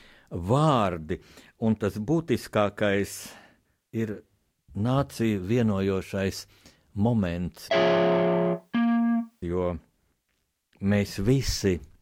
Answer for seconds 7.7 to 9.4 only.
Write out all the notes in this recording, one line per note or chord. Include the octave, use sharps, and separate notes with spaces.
F3 F4 G#4 C#5 E5
A#3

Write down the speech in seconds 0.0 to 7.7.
vārdi, un tas būtiskākais ir nācija vienojošais moments,